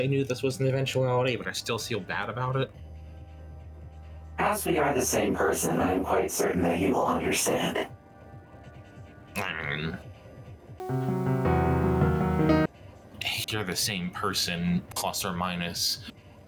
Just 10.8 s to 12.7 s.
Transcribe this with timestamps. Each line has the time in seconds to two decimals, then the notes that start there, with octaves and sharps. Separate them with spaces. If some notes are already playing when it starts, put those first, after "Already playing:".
Already playing: F#4
10.89 C3
11.08 F#3
11.26 C3
11.45 E2 F#4
11.64 C3
11.83 F#3
12.01 D#2
12.21 F#3
12.39 D#3
12.49 D#4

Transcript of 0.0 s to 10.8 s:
I knew this was an eventuality, but I still feel bad about it. As we are the same person, I am quite certain that he will understand. I mean,